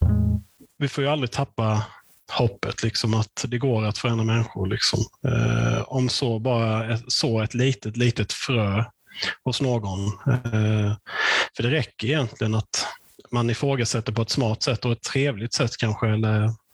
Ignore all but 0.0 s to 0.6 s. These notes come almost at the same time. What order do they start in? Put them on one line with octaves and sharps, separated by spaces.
E2 A2 G#3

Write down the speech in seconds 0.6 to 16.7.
vi får ju aldrig tappa hoppet, liksom att det går att förändra människor. Liksom. Eh, om så bara så ett litet, litet frö hos någon. Eh, för det räcker egentligen att man ifrågasätter på ett smart sätt och ett trevligt sätt kanske, eller